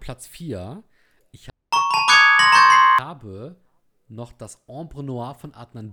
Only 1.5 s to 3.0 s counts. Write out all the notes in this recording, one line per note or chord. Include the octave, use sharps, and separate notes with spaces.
A#5 C#6
A5 B5
B5 D6 D#6 F#6 G#6 C#7
C6 A#6 F#7
A#5 C6 C#6 G6 A6
C6 C7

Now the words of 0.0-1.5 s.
Platz 4. Ich